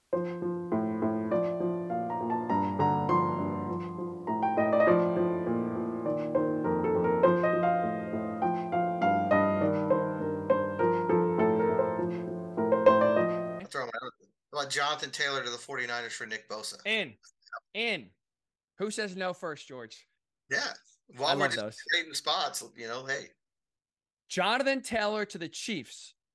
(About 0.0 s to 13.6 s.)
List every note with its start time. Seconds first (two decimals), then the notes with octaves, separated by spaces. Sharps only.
0.13 F3 C5
0.42 F3
0.72 A2
1.02 A2
1.31 F3 D5
1.60 F3
1.90 A#2 F5
2.10 A#5
2.21 A#2
2.30 A5
2.50 G2 A#5
2.79 D3 A#5
3.09 F3 C6
3.38 G2
3.68 F3
3.98 F3
4.27 A2 A#5
4.43 G5
4.57 A2 D#5
4.73 D5
4.80 D#5
4.87 F3 D5
5.16 F3
5.47 A#2
5.75 A#2
6.05 D#3 D5
6.35 D#3 C5
6.64 F2 A#4
6.84 A4
6.95 F2
7.04 A#4
7.23 F3 C5
7.43 D#5
7.53 F3
7.63 F5
7.83 A2
8.13 A2
8.42 F3 G5
8.72 F3 F5
9.01 G2 F5
9.31 G2 D#5
9.61 D#3 D5
9.90 D#3 C5
10.20 G2 A#4
10.50 G2 C5
10.79 F3 A#4
11.09 F3 A4
11.38 A2 A4
11.59 A#4
11.69 A2
11.79 C5
11.99 F3
12.27 F3
12.57 A2 A#4
12.72 C5
12.86 A2 C5
13.01 D5
13.16 F3 D#5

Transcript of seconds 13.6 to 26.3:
I'll throw my How about Jonathan Taylor to the 49ers for Nick Bosa? In. In. Who says no first, George? Yeah. I While we're just those. trading spots, you know, hey. Jonathan Taylor to the Chiefs